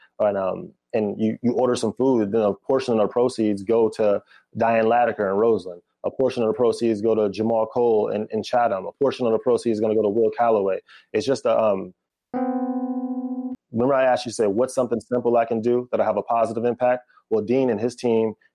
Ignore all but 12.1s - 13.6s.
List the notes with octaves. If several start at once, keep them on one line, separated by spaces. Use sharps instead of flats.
B3 C4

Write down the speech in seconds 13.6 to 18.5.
remember I asked you, say, what's something simple I can do that'll have a positive impact? Well, Dean and his team